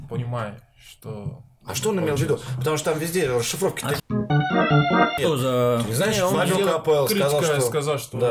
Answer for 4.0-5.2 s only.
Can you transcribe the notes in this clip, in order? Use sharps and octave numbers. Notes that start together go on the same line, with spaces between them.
B2 G#3
D3 F#5
F#5
F#3 A#3 D#4 F5
E5
D3 F5
F#3 A#3 D#4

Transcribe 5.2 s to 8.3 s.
что за... Не знаешь, Не, он Капелло критика, сказал, что... сказал, что Да.